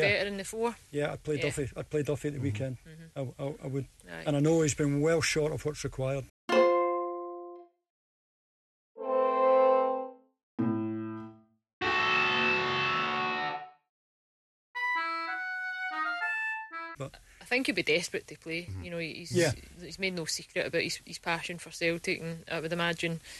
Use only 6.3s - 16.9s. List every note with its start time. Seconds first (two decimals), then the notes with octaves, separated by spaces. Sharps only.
6.49 F4 C5
8.98 A3 C4 A4 B4 C5
10.59 A2
11.82 F#4 A4
14.76 B5
14.96 E4
15.28 F#5
15.91 D#4
16.05 F5
16.21 A5
16.72 E4